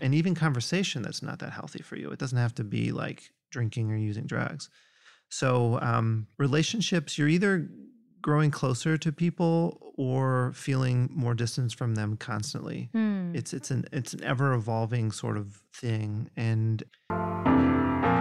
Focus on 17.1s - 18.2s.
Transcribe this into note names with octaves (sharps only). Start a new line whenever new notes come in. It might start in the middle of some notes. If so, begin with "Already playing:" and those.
Already playing: G2 F3 A3 D4 F4
F2 C3 E3 A3 D4
A#2 F3 A#3